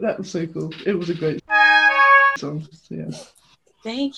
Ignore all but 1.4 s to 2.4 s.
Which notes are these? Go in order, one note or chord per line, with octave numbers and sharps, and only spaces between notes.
D#4 G#5
C#5